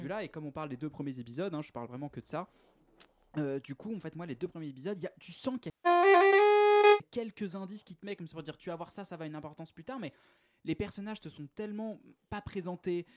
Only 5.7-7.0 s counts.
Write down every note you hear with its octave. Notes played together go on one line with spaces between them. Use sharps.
F4
G4
F4
G4
G4
G#4
G#4